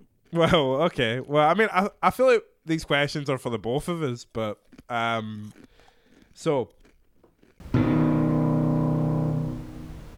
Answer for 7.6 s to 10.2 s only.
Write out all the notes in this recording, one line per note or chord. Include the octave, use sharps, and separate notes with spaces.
B2 D#3